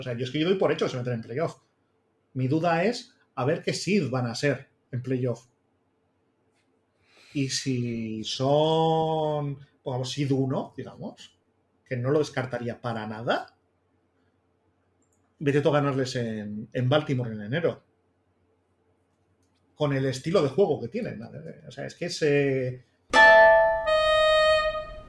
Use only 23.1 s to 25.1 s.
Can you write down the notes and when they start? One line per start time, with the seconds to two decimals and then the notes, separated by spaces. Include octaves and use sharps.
23.14 D5 E5 A5
23.87 D#5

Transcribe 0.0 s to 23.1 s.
O sea, yo es que yo doy por hecho que se meten en playoff. Mi duda es a ver qué seed van a ser en playoff. Y si son, pongamos, seed 1, digamos, que no lo descartaría para nada, vete a ganarles en, en Baltimore en enero. Con el estilo de juego que tienen. O sea, es que se